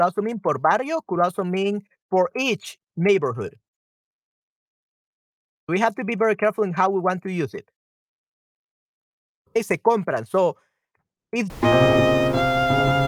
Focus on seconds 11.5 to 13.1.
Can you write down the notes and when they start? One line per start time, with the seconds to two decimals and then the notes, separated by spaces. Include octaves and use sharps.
11.63 A#2 D#5
11.72 C3
11.81 C#3
11.90 C3
11.98 A#2
12.34 C3 F5
12.70 C#3
12.78 C3
12.87 C#3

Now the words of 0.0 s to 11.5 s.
also mean por barrio, could also mean for each neighborhood. We have to be very careful in how we want to use it. se compran. So it's